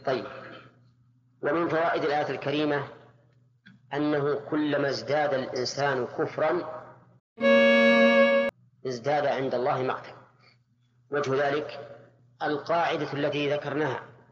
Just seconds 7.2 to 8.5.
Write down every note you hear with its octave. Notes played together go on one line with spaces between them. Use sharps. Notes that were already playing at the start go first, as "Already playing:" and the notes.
A#3 C#5